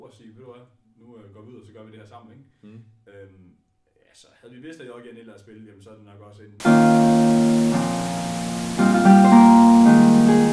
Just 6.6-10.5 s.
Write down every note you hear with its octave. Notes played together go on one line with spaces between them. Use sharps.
D#3 A#3 C#4 F4
A#2 F3 C4 D#4
A#2 G3 C4 D#4 F4
F4
G3 G4
C5
A#3 A#4
D#3 G#3 D#4
G#4